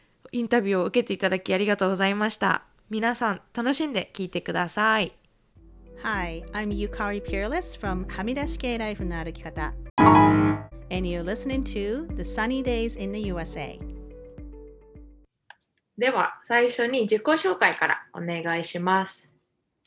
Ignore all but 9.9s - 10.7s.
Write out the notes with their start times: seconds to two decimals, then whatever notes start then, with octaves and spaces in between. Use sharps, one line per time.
9.98 A#1 G#2 D#3 G#5 B5
10.06 A#5 C#6
10.15 G#5 B5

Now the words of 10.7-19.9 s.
and you're listening to The Sunny Days in the USA では最初に自己紹介からお願いします。